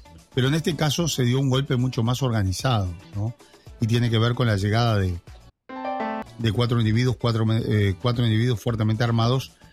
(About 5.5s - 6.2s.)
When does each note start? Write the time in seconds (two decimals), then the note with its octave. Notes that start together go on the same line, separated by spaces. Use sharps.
5.69 C4
5.76 A5
5.84 D5 G5
6.00 A3 E5 A5